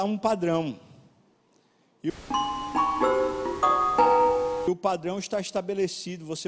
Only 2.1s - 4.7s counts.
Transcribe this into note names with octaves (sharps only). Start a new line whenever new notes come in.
D4 C6
D#4 G5 B5 C#6
D#4 F#4 G4 C5 E6
F4
D5 F#5 C#6 D#6
D#4 B4 G5 G#5 A#5